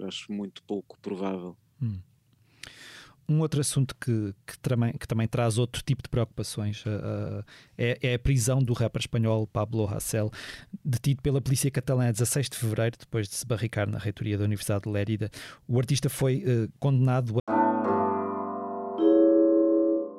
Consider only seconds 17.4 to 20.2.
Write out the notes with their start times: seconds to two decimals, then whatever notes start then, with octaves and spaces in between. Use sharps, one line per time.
17.48 A2 B3 D4 E5
17.84 G2 F4
18.98 E4 G#4 C#5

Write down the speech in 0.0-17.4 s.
acho muito pouco provável. Hum. Um outro assunto que, que, também, que também traz outro tipo de preocupações uh, é, é, a prisão do rapper espanhol Pablo Hasél, detido pela polícia catalã a 16 de fevereiro, depois de se barricar na reitoria da Universidade de Lérida. O artista foi uh, condenado